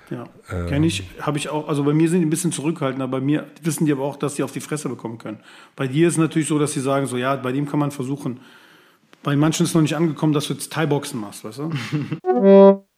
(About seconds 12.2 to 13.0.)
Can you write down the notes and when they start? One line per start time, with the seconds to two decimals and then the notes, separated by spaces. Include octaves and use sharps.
12.27 F#4
12.32 B3
12.38 G3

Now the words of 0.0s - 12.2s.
Ja, ähm, kenne ich, habe ich auch. Also bei mir sind die ein bisschen zurückhaltend, aber bei mir wissen die aber auch, dass sie auf die Fresse bekommen können. Bei dir ist es natürlich so, dass sie sagen, so ja, bei dem kann man versuchen. Bei manchen ist noch nicht angekommen, dass du jetzt Thai-Boxen machst, weißt du?